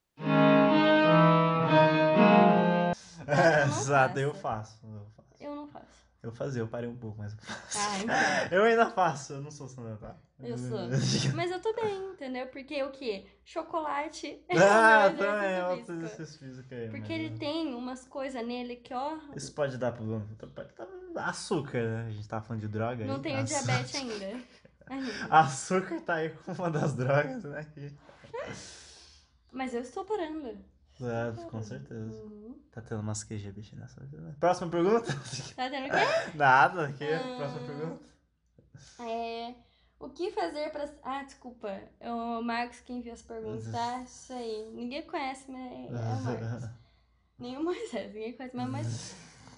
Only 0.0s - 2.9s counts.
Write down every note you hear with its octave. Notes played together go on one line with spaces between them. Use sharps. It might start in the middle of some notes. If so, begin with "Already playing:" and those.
D#3 G#3 C#4
D#4
E3
D#3 D#4
F#3 G#3 A#3
F3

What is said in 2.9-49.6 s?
É, eu exato, faço. eu faço, eu faço. Eu não faço. Eu fazia, eu parei um pouco, mas eu faço. Ah, então. Eu ainda faço, eu não sou sedentário. Eu sou. Mas eu tô bem, entendeu? Porque o quê? Chocolate é Ah, o meu também é outro exercício físico aí. Porque ele tem umas coisas nele que, ó, Isso pode dar problema. Dar açúcar, né? A gente tava falando de droga. não aí. tenho Açúcar. diabetes ainda. Ainda. Açúcar tá aí como uma das drogas, né? Mas eu estou parando. É, com certeza. Uhum. Tá tendo umas QG bicho nessa né? Próxima pergunta? Tá tendo o quê? Nada, aqui. Ah. Próxima pergunta. É, o que fazer pra. Ah, desculpa. É o Marcos que enviou as perguntas, tá? Isso aí. Ninguém conhece, mas é o Marcos. O Moisés, ninguém conhece, mas o Moisés.